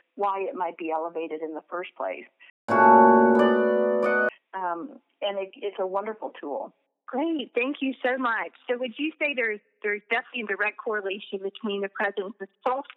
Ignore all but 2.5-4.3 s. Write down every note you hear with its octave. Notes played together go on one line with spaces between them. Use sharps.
A#2 C#3 A3 F#4
B3 D5
D5 D#5 F#5